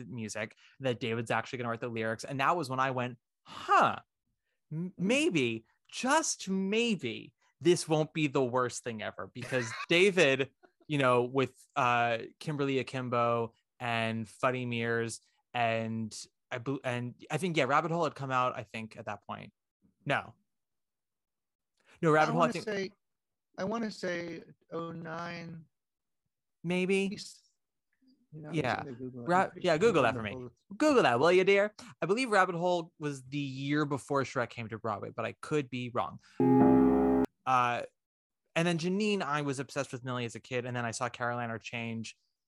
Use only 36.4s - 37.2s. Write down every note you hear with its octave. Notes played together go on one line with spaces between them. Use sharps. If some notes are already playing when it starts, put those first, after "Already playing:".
Already playing: C3 F3 C4 G#4 G#5
C2
C4